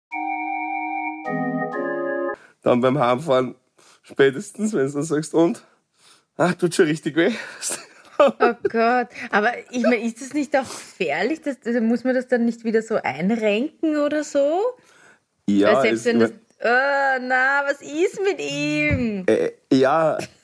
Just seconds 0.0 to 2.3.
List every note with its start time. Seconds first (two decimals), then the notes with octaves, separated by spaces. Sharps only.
0.12 D#4 F#5 G5
1.27 E3 G#3 B3 C4 G#4 D#5
1.73 C#4 F4 G#4 C#5 D5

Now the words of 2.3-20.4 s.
dann beim Heimfahren, spätestens, wenn du dann sagst, und? Ach, tut schon richtig weh. Oh Gott, aber ich meine, ist das nicht auch gefährlich? Das, also muss man das dann nicht wieder so einrenken oder so? Ja, Weil selbst wenn das, oh, na, was ist mit ihm? Äh, ja,